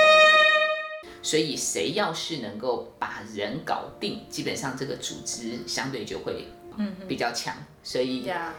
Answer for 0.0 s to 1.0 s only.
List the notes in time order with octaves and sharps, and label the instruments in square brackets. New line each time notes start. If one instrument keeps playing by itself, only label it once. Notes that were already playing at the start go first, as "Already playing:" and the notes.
Already playing: [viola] D#5